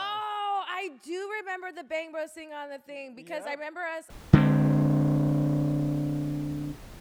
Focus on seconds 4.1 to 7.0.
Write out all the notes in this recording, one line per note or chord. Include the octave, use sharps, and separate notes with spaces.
D3 G#3 B3 C4